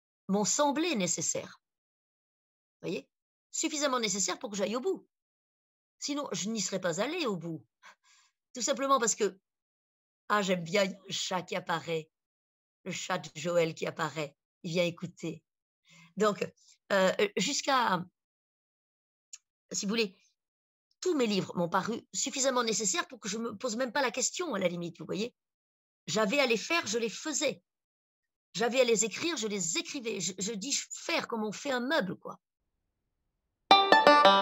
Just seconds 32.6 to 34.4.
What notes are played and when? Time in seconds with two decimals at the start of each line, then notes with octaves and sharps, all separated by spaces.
33.71 G4
33.92 A5
34.07 D4
34.25 G3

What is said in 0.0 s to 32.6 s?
m'ont semblé nécessaires. Vous voyez? Suffisamment nécessaires pour que j'aille au bout. Sinon, je n'y serais pas allé au bout. Tout simplement parce que, ah, j'aime bien le chat qui apparaît, le chat de Joël qui apparaît, il vient écouter. Donc, euh, jusqu'à, si vous voulez, tous mes livres m'ont paru suffisamment nécessaires pour que je me pose même pas la question, à la limite, vous voyez. J'avais à les faire, je les faisais. J'avais à les écrire, je les écrivais. Je, dis faire comme on fait un meuble, quoi.